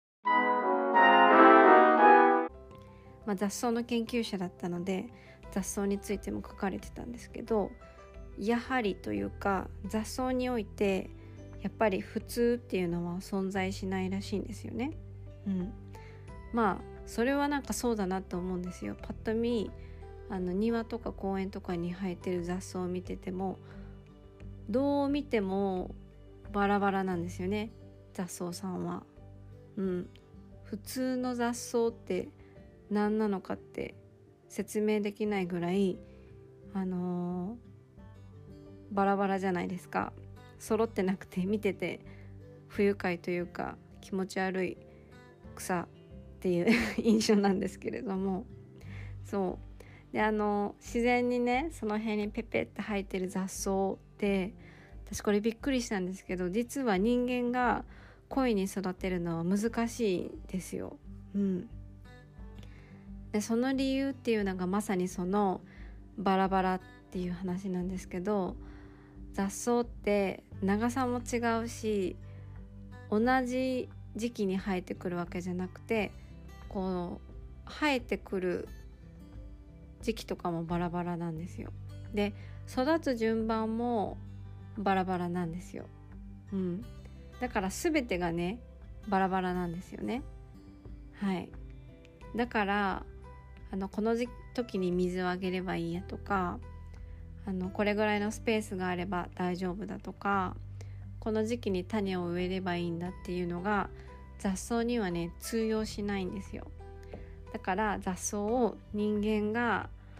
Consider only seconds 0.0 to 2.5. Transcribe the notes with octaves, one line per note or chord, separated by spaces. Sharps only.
G#3 B3 D#4 B5
A#3 C#4 F#4
G#3 C4 F4 A#5
A3 C4 E4 G4
A#3 D#4 F#4
B3 E4 G4 G#5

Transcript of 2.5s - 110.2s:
まあ、雑草の研究者だったので雑草についても書かれてたんですけどやはりというか雑草においてやっぱり普通っていうのは存在しないらしいんですよね。うん、まあそれはなんかそうだなと思うんですよ。パッと見あの庭とか公園とかに生えてる雑草を見ててもどう見てもバラバラなんですよね雑草さんは。うん、普通の雑草って何なのかって説明できないぐらいあのー、バラバラじゃないですか揃ってなくて見てて不愉快というか気持ち悪い草っていう印象なんですけれどもそうであの自然にねその辺にペペって生えてる雑草って私これびっくりしたんですけど実は人間が恋に育てるのは難しいですよ。うん、でその理由っていうのがまさにそのバラバラっていう話なんですけど雑草って長さも違うし同じ時期に生えてくるわけじゃなくてこう生えてくる時期とかもバラバラなんですよ。で育つ順番もバラバラなんですよ。うん、だから全てがねバラバラなんですよね。はい。だからあのこの時に水をあげればいいやとかあのこれぐらいのスペースがあれば大丈夫だとかこの時期に種を植えればいいんだっていうのが雑草にはね通用しないんですよ。だから雑草を人間が